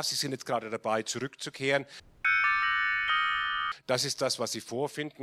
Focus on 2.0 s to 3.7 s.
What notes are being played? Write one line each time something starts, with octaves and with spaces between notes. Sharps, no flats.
E6 F#6 G6 A6 C#7 D#7
D6 F6 A6
E6 G6 A#6 F#7
D#6 F6 G6 A#6 C#7 G7
E6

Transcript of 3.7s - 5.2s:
Das ist das, was sie vorfinden.